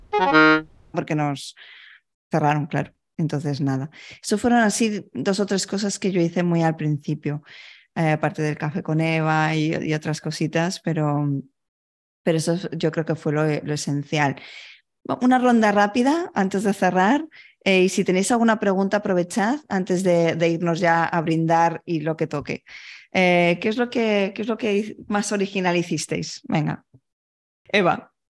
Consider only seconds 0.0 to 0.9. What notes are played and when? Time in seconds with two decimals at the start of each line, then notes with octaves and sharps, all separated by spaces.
0.13 G#4
0.19 F#3
0.26 C#4
0.32 D#3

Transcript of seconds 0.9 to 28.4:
porque nos cerraron, claro. Entonces, nada. Eso fueron así dos o tres cosas que yo hice muy al principio. Eh, aparte del café con Eva y, otras cositas, pero, pero eso yo creo que fue lo, esencial. Una ronda rápida antes de cerrar. Eh, y si tenéis alguna pregunta, aprovechad antes de, irnos ya a brindar y lo que toque. Eh, ¿qué, es lo que, ¿Qué es lo que más original hicisteis? Venga. Eva.